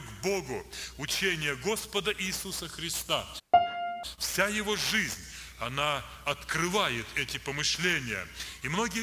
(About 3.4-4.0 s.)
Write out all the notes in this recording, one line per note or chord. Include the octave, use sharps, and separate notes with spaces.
F5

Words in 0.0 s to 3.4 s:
к Богу, учение Господа Иисуса Христа,